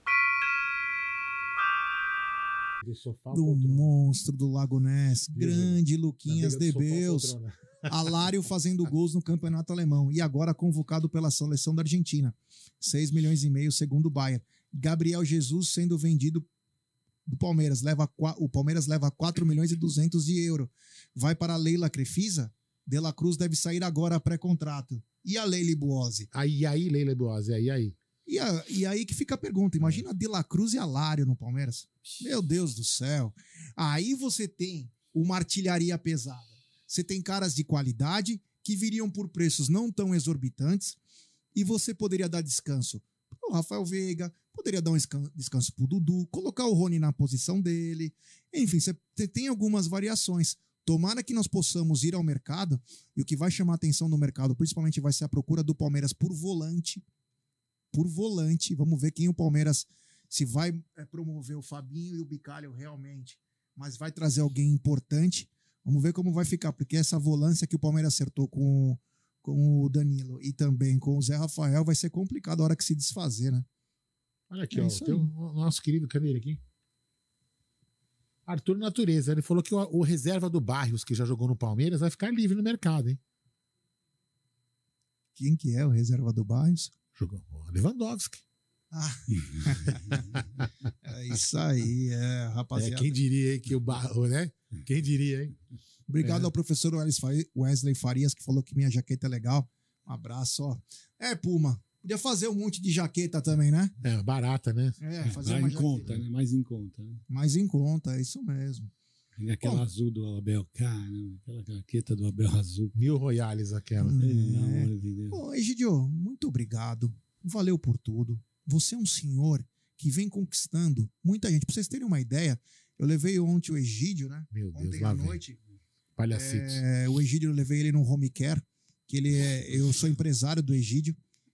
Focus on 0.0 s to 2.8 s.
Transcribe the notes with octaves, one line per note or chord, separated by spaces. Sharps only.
C#6 F6 B6 D7 D#7
F6 G#6 B6 D#7 E7
D6 D#6 F6 G6 E7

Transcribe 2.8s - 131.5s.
do sofá do monstro do Lago Ness, grande Luquinhas de Beus, poltrona. Alário fazendo gols no campeonato alemão e agora convocado pela seleção da Argentina. 6 milhões e meio segundo o Bayern. Gabriel Jesus sendo vendido do Palmeiras, leva o Palmeiras leva 4 milhões e 200 de euro. Vai para a Leila Crefisa? De La Cruz deve sair agora pré-contrato. E a Leila Buozzi? Aí, aí, Leila Boazzi, aí, aí. E, a- e aí que fica a pergunta: imagina De La Cruz e Alário no Palmeiras. Meu Deus do céu. Aí você tem uma artilharia pesada. Você tem caras de qualidade que viriam por preços não tão exorbitantes e você poderia dar descanso pro Rafael Veiga, poderia dar um escan- descanso pro Dudu, colocar o Rony na posição dele. Enfim, você te- tem algumas variações. Tomara que nós possamos ir ao mercado e o que vai chamar a atenção no mercado, principalmente, vai ser a procura do Palmeiras por volante por volante. Vamos ver quem o Palmeiras se vai é, promover o Fabinho e o Bicalho realmente, mas vai trazer alguém importante. Vamos ver como vai ficar, porque essa volância que o Palmeiras acertou com, com o Danilo e também com o Zé Rafael vai ser complicado a hora que se desfazer, né? Olha aqui, É ó. o o nosso querido, cadê ele aqui? Arthur Natureza. Ele falou que o, o reserva do Barrios, que já jogou no Palmeiras, vai ficar livre no mercado, hein? Quem que é o reserva do Barrios? Jogou Lewandowski. Ah. é isso aí, é, rapaziada. É, quem diria hein, que o Barro, né? Quem diria, hein? Obrigado É. ao professor Wesley Farias, que falou que minha jaqueta é legal. Um abraço, ó. É, Puma. Podia fazer um monte de jaqueta também, né? É, barata, né? É, fazer Mais uma em conta, né? Mais em conta. Né? Mais em conta, é isso mesmo. E aquela Bom. azul do Abel, caramba, aquela jaqueta do Abel azul. Mil royales aquela. Pelo amor de. Bom, Egidio, muito obrigado. Valeu por tudo. Você é um senhor que vem conquistando muita gente. Pra vocês terem uma ideia, eu levei ontem o Egídio, né? Meu Deus, Ontem à vem. noite. Palhacitos. É, o Egídio, eu levei ele no home care, que ele é, eu sou empresário do Egídio,